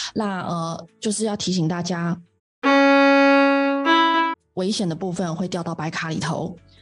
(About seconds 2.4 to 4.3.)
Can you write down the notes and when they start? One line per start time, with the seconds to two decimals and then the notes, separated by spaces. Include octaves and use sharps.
2.64 C#4
3.85 E4